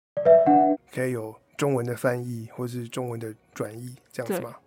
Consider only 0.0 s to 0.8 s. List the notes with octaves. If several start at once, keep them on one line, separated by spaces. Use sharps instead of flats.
D5
B4 E5
D4 F#5